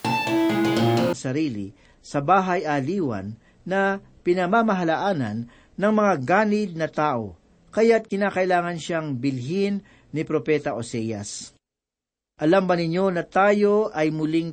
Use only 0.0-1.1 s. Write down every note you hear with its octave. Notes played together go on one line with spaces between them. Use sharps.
A5
E4
G#3
G#3
A#2
F2